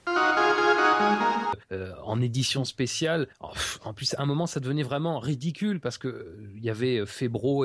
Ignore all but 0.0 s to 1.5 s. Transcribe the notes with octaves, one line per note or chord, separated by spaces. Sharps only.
F4
D#4 F#4
F4 G#4
F4 G#4
D#4 F#4
G#3
A#3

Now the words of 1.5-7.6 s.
en en édition spéciale. En plus, à un moment, ça devenait vraiment ridicule parce que il y avait Febro